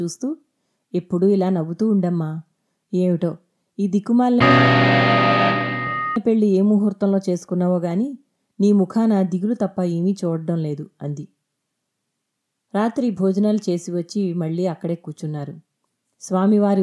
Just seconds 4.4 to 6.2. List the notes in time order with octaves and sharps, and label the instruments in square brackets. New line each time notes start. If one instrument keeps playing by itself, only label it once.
[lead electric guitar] E2 G2 [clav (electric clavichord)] B2 C#4 [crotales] D#6 A#6 C7